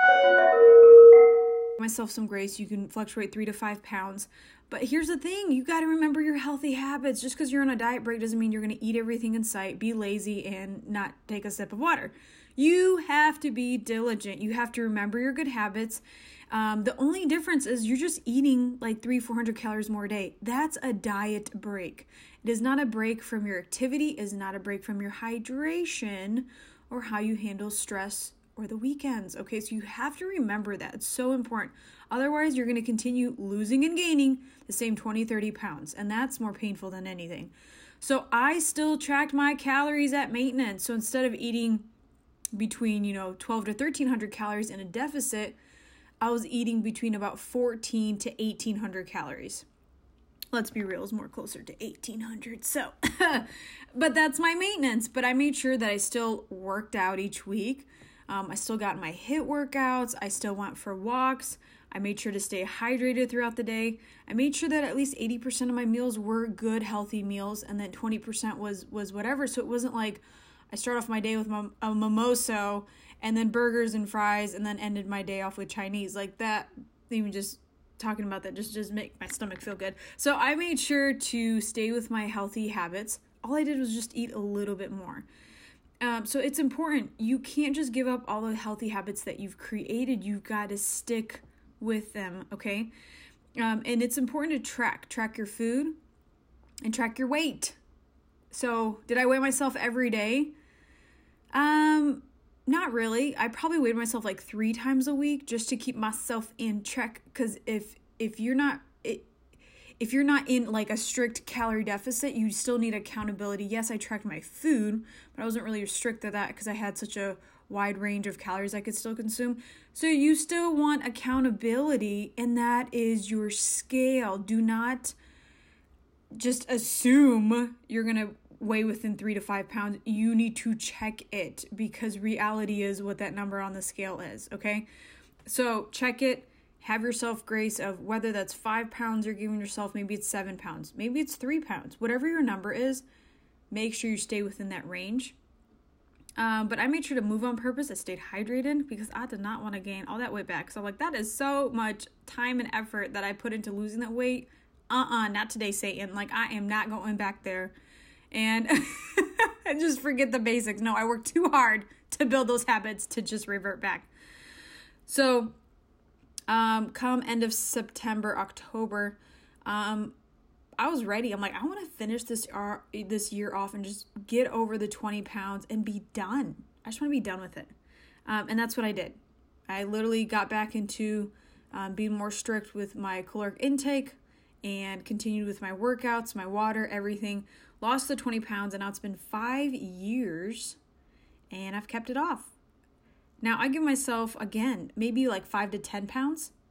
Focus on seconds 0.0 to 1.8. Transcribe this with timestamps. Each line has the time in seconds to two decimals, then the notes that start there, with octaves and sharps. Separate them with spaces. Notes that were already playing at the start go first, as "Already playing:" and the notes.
Already playing: F#5
0.08 C#5
0.23 F4
0.38 E5
0.52 A#4
0.67 A#4
0.83 A#4
0.97 A#4
1.13 F#5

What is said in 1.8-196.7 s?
myself some grace. You can fluctuate three to five pounds. But here's the thing you got to remember your healthy habits. Just because you're on a diet break doesn't mean you're going to eat everything in sight, be lazy, and not take a sip of water. You have to be diligent. You have to remember your good habits. Um, the only difference is you're just eating like three, 400 calories more a day. That's a diet break. It is not a break from your activity, it is not a break from your hydration or how you handle stress or the weekends. Okay, so you have to remember that. It's so important. Otherwise, you're going to continue losing and gaining the same 20, 30 pounds, and that's more painful than anything. So I still tracked my calories at maintenance. So instead of eating between, you know, 12 to 1300 calories in a deficit, I was eating between about 14 to 1800 calories. Let's be real, it's more closer to 1800. So, but that's my maintenance. But I made sure that I still worked out each week. Um, I still got my HIIT workouts. I still went for walks. I made sure to stay hydrated throughout the day. I made sure that at least 80% of my meals were good, healthy meals, and then 20% was was whatever. So it wasn't like I start off my day with a mimosa and then burgers and fries, and then ended my day off with Chinese like that. Even just talking about that just just make my stomach feel good. So I made sure to stay with my healthy habits. All I did was just eat a little bit more. Um, so it's important. You can't just give up all the healthy habits that you've created. You've got to stick with them, okay? Um, and it's important to track track your food and track your weight. So, did I weigh myself every day? Um, not really. I probably weighed myself like 3 times a week just to keep myself in check cuz if if you're not it, if you're not in like a strict calorie deficit, you still need accountability. Yes, I tracked my food, but I wasn't really strict to that because I had such a wide range of calories I could still consume. So you still want accountability, and that is your scale. Do not just assume you're gonna weigh within three to five pounds. You need to check it because reality is what that number on the scale is, okay? So check it. Have yourself grace of whether that's five pounds you're giving yourself, maybe it's seven pounds, maybe it's three pounds, whatever your number is, make sure you stay within that range um, but I made sure to move on purpose. I stayed hydrated because I did not want to gain all that weight back. So, like, that is so much time and effort that I put into losing that weight. Uh uh not today, Satan. Like, I am not going back there. And just forget the basics. No, I worked too hard to build those habits to just revert back. So, um, come end of September, October, um, I was ready. I'm like, I want to finish this uh, this year off and just get over the 20 pounds and be done. I just want to be done with it. Um, and that's what I did. I literally got back into um, being more strict with my caloric intake and continued with my workouts, my water, everything. Lost the 20 pounds, and now it's been five years and I've kept it off. Now I give myself, again, maybe like five to 10 pounds